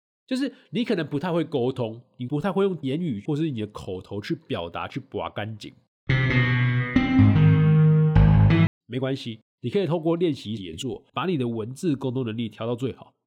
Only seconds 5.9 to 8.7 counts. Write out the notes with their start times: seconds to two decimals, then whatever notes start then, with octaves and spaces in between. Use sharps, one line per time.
6.09 C3
6.30 B2
6.96 C4
7.18 G#2
7.35 D#3
8.15 G#1
8.50 E3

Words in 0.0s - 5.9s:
就是你可能不太会沟通，你不太会用言语或是你的口头去表达去把干净，